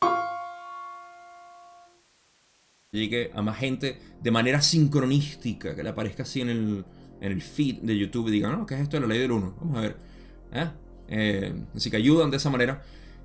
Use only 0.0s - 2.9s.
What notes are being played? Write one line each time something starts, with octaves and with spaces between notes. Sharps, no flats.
F4 C#6